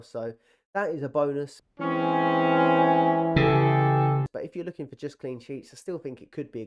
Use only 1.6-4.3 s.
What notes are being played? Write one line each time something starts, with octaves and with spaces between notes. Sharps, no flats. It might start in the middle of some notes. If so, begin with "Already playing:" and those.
E3 G#3 C4 C#4
C#3 G#3 G4 A4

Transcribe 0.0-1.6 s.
So, that is a bonus.